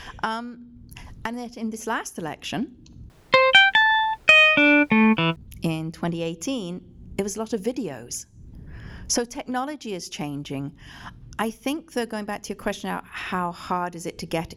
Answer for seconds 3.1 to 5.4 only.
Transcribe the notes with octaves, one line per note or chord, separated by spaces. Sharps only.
C5
G5
A5
D#5
D4
A3
E3